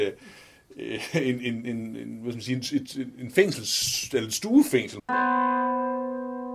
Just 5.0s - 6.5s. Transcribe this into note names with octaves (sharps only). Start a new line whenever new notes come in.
B3 C5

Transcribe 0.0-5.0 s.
øh, en, en, en, en, hvad skal man sige, en, et, en fængsels, eller et stuefængsel